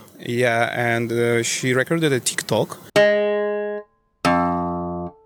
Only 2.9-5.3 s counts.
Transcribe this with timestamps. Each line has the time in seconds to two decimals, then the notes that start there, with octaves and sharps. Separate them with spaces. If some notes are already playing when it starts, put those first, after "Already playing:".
2.96 G#3
4.25 F2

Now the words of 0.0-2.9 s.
yeah, and uh, she recorded a TikTok.